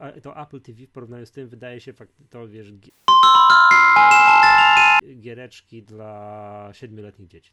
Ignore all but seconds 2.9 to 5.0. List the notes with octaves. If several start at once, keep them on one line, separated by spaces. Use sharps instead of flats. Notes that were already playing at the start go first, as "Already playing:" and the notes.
C6
E6
B5
F6
C7
G#5
E7
A5
A6
F7
D#7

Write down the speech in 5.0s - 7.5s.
giereczki dla siedmioletnich dzieci.